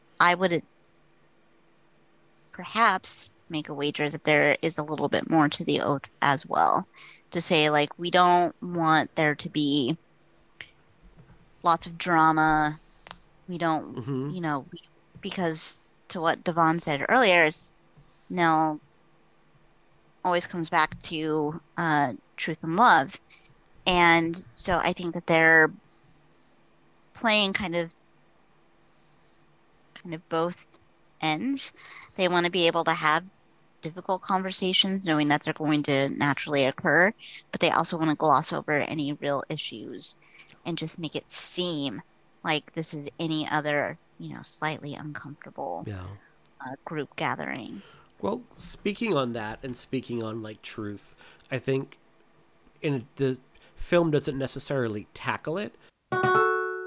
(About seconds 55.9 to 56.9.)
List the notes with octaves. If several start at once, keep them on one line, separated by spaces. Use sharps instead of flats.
F#4
F#4
A4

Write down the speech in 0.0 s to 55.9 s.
I would perhaps make a wager that there is a little bit more to the oath as well to say like we don't want there to be lots of drama. We don't, mm-hmm. you know, because to what Devon said earlier is Nell always comes back to uh, truth and love. And so I think that they're playing kind of kind of both ends. They want to be able to have difficult conversations knowing that they're going to naturally occur, but they also want to gloss over any real issues and just make it seem like this is any other, you know, slightly uncomfortable Yeah. uh, group gathering. Well, speaking on that and speaking on like truth, I think in the film doesn't necessarily tackle it,